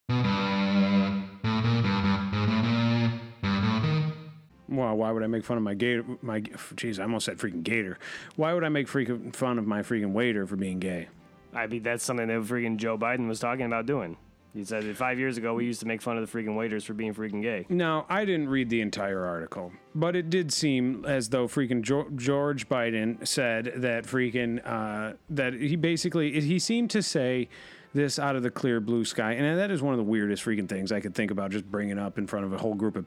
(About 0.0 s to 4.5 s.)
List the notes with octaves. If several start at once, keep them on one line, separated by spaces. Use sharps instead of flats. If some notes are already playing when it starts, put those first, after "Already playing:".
B2
G2
A2
A#2
G2
G2
G#2
A2
A#2
G2
A2
D#3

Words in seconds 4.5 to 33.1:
Well, why would I make fun of my gator? My jeez, I almost said freaking gator. Why would I make freaking fun of my freaking waiter for being gay? I mean that's something that freaking Joe Biden was talking about doing. He said that five years ago we used to make fun of the freaking waiters for being freaking gay. Now, I didn't read the entire article, but it did seem as though freaking jo- George Biden said that freaking uh, that he basically he seemed to say this out of the clear blue sky, and that is one of the weirdest freaking things I could think about just bringing up in front of a whole group of